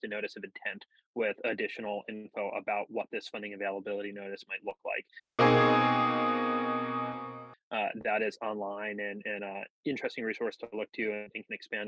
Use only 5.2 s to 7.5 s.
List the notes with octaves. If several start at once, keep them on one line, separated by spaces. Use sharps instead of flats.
B2 A#3 C4 D#4 G#4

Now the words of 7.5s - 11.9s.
uh, that is online and and uh, interesting resource to look to and can expand